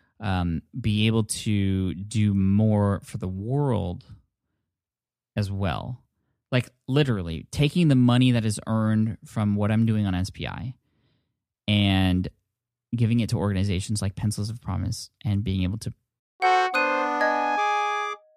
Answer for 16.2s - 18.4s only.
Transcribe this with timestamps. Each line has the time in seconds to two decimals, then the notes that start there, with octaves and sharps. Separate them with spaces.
16.42 F#4 A4 C5 F#5 G6
16.74 B3 D4 C5 D#6 F#6 D#7
17.21 D#5 G#5 G#6
17.57 G#4 D6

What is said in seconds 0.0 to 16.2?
um, be able to do more for the world as well. Like literally taking the money that is earned from what I'm doing on SPI and giving it to organizations like Pencils of Promise and being able to